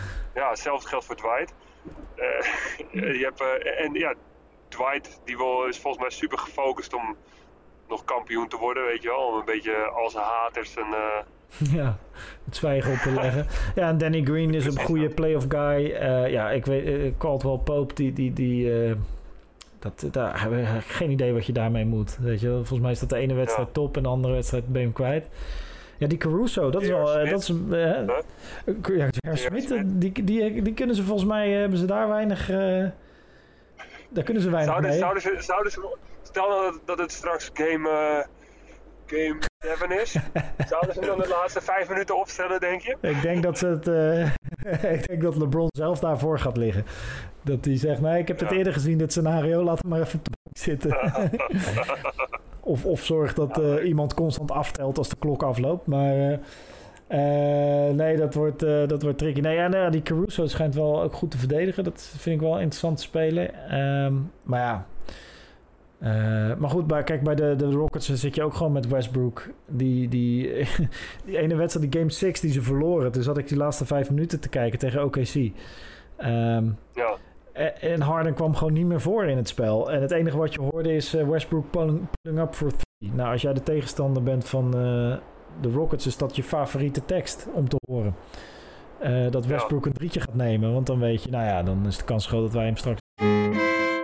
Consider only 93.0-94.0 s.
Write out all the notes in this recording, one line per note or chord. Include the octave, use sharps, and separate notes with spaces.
G#2 G#4
E4 C5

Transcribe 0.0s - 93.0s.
Ja, hetzelfde geldt voor Dwight. Eh, je hebt, eh, en ja, Dwight die wil, is volgens mij super gefocust om nog kampioen te worden, weet je wel. Om een beetje als haters en... Ja, het zwijgen op te leggen. Ja, en Danny Green is een goede playoff guy. Eh, ja, ik weet, eh, Caldwell Pope, die... die, die eh, dat, daar heb ik eigenlijk geen idee wat je daarmee moet. Weet je, volgens mij is dat de ene wedstrijd Ja. top en de andere wedstrijd ben je hem kwijt. Ja, die Caruso, dat is wel... dat is, eh, ja. Smith, die, die, die kunnen ze volgens mij... hebben ze daar weinig... daar kunnen ze weinig zouden, mee. zouden, ze, zouden ze... Stel dat, dat het straks game... Game 7 is. Zouden ze dan de laatste vijf minuten opstellen, denk je? Ik denk dat ze het. eh, ik denk dat LeBron zelf daarvoor gaat liggen. Dat hij zegt: Nee, ik heb het Ja. eerder gezien, dit scenario. Laat hem maar even op de bank zitten. of, of zorg dat eh, iemand constant aftelt als de klok afloopt. Maar. eh, nee, dat wordt, dat wordt tricky. Nee, ja, ja, die Caruso schijnt wel ook goed te verdedigen. Dat vind ik wel interessant te spelen. Ehm, maar ja. Eh, maar goed, bij, kijk, bij de, de Rockets zit je ook gewoon met Westbrook. Die, die, die ene wedstrijd, die Game 6 die ze verloren. Toen zat ik die laatste vijf minuten te kijken tegen OKC. Ehm, Ja. en en Harden kwam gewoon niet meer voor in het spel. En het enige wat je hoorde is eh, Westbrook pulling, pulling up for three. Nou, als jij de tegenstander bent van eh, de Rockets, is dat je favoriete tekst om te horen. Dat Westbrook een drietje gaat nemen. Want dan weet je, nou ja, dan is de kans groot dat wij hem straks